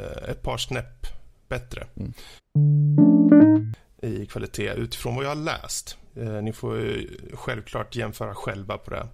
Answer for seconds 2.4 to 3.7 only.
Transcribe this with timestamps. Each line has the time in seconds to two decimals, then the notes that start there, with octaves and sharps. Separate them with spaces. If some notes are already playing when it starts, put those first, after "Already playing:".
2.55 D3
2.98 F3 A3 C#4 D4
3.32 D4
3.40 A2 D#4